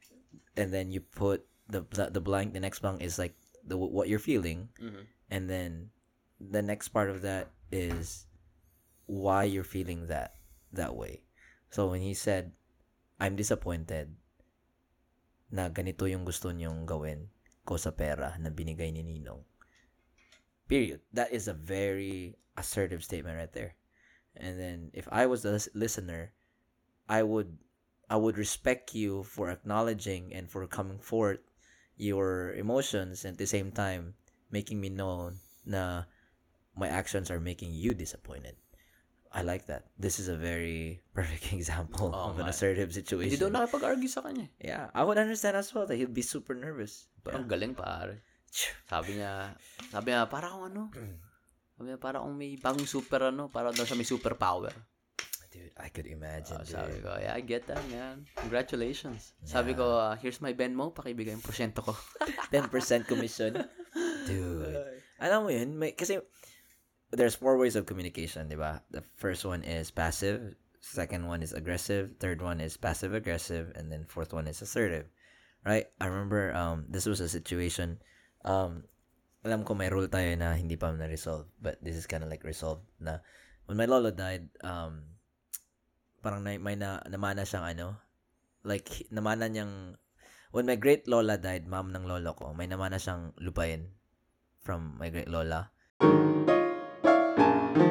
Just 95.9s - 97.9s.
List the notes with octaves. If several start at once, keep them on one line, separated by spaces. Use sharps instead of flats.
G#2 D3 D#3 F#3 A#4 C#6
F4 C#5 D#5
E4 C#5 D5 E5 F5
A#1 F#2 A#4 G#5 A5
D#3 F3